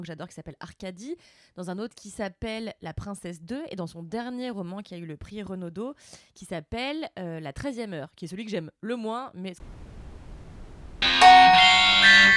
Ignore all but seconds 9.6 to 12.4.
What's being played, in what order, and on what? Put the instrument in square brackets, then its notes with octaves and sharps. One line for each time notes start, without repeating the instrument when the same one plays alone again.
[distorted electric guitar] F2
[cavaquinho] F#5 A#5 [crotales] C#6 C#7
[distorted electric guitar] G2 F5 [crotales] C7 G7
[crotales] G6 A6 B6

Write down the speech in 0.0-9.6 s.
que j'adore qui s'appelle Arcadie, dans un autre qui s'appelle La Princesse 2, et dans son dernier roman qui a eu le prix Renaudot, qui s'appelle euh, La 13e heure, qui est celui que j'aime le moins, mais est-ce